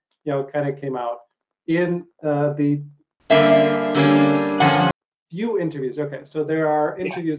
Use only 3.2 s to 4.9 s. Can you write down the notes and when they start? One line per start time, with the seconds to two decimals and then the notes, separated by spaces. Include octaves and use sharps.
3.30 D3 G3 A#3 C#4 E5
3.95 D3 G3 A#3 C#4
4.60 G2 D3 F3 C#4 F#5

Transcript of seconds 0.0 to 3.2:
you know, kind of came out. In uh, the